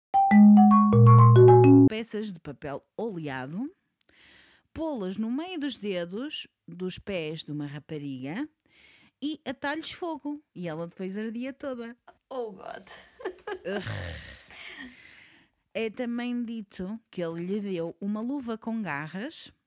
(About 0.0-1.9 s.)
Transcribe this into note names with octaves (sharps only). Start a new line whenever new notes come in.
G5
G#3
F#5
C#6
A#2
C#6
C6
F#4
G#5
C#4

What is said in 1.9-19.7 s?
peças de papel oleado, pô-las no meio dos dedos dos pés de uma rapariga e atalhos fogo. E ela depois ardia toda. Oh, God. É também dito que ele lhe deu uma luva com garras,